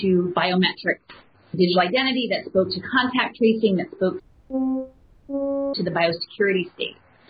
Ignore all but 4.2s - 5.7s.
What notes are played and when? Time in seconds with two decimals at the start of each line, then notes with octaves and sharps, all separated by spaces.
4.51 C4
5.30 C#4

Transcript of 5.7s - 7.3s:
to the biosecurity state.